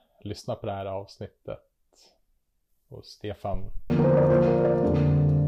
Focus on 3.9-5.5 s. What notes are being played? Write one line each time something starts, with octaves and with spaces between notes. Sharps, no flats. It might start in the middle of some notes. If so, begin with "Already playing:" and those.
Already playing: E2 D3 F3 A#3
A#4
C5
D5
A#2 F3 A#3 C5
A#4
D5
F2 D3 G3 A#3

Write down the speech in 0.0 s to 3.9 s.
lyssnar på det här avsnittet och Stefan